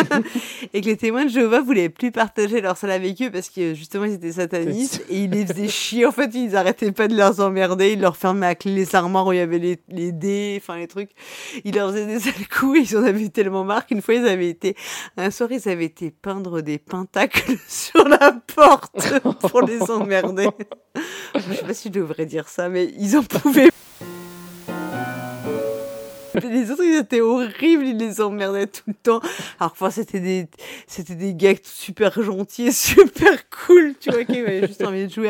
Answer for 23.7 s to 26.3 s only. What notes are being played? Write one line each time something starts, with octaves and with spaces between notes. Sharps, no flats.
F3
F3 D#4 C5 F#5
B2 C4 F#4 F#5
G3 C4 D#4 A4
C#5